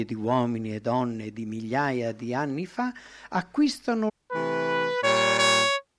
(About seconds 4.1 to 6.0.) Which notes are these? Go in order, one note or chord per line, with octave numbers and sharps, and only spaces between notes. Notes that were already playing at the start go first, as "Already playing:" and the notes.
C3 E3 A3 B4
A#2 G3 C#5
C#5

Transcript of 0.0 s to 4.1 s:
di uomini e donne di migliaia di anni fa acquistano